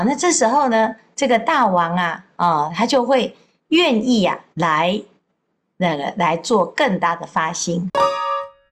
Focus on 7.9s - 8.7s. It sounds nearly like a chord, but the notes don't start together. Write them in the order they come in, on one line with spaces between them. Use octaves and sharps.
C#5 A#5 D6 D#6